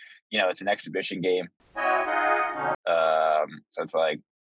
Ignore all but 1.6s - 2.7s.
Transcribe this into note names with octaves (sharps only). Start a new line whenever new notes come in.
C4 E4 F#4 C#5 D#5 G#5
D#4 F4 G#4 D#5 F#5
F2 B2 D3 C#4 D#4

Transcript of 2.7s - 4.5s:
Um, so it's like,